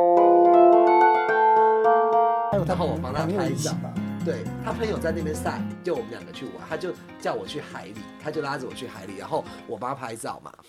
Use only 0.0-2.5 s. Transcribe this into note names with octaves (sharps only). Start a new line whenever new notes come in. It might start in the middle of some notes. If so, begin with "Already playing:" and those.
Already playing: F3
G#3 B4
F4
E5
A3 F5
F#5
A3 F#5
F5
A3 G5
A3
A#3
A#3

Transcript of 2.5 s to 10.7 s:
然后我帮他拍照，对他朋友在那边晒，就我们两个去玩，他就叫我去海里，他就拉着我去海里，然后我帮他拍照嘛，